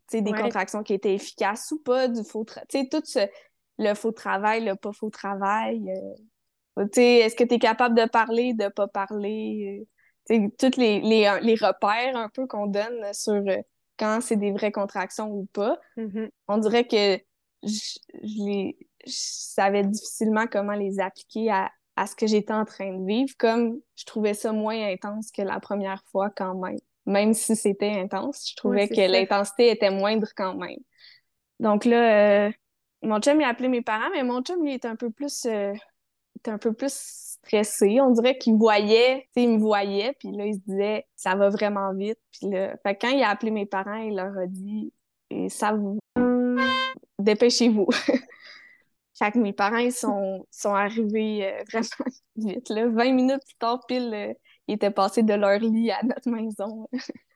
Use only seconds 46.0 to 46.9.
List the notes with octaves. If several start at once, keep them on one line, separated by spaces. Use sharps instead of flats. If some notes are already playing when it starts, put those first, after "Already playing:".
B3
C5